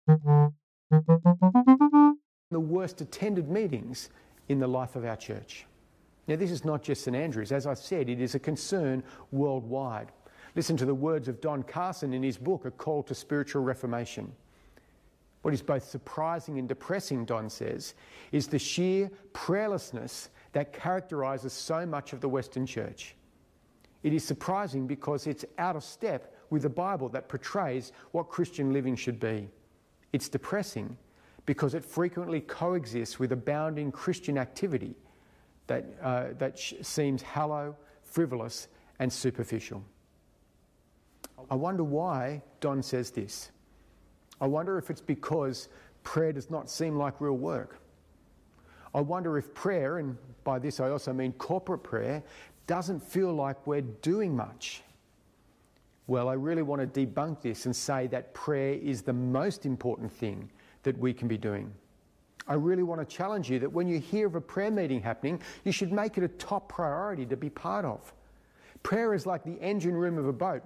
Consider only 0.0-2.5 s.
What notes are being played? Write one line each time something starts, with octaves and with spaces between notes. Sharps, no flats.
D#3
D3
D#3
E3
F3
F#3
B3
C4
D4
D4